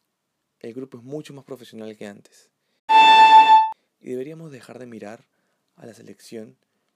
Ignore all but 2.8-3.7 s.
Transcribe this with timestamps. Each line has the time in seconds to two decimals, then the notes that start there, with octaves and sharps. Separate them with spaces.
2.92 A5